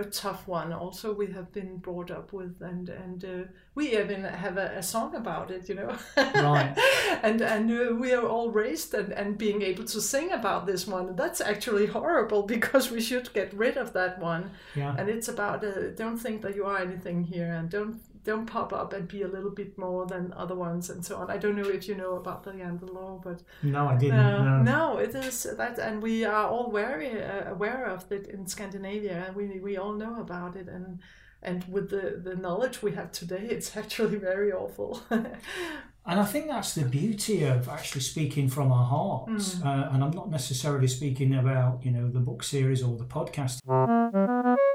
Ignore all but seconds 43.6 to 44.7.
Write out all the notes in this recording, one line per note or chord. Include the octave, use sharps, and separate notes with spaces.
C3
A#3
G3
B3
B3
C#5